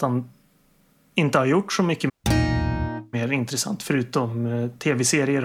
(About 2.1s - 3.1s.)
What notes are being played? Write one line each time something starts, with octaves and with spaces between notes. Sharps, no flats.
D#1 B1 E2 A#2 D#4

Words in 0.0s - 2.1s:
han inte har gjort så mycket